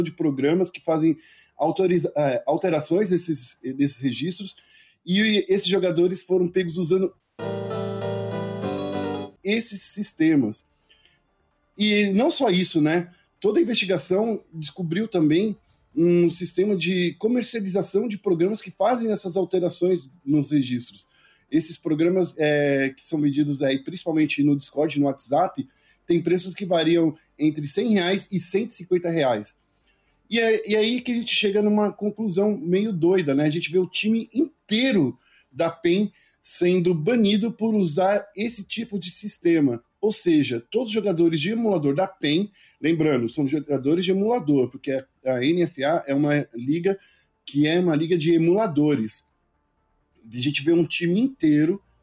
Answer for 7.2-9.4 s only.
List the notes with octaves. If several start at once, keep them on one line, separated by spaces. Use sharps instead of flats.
A2 E3 G3 A#4
A2 E3 G3 A4
A2 E3 G3 A#4
A2 E3 G3 B4
G2 D3 F#3 B3 C5
C#5
G2 D3 F#3 B3 B4
A#4
G#4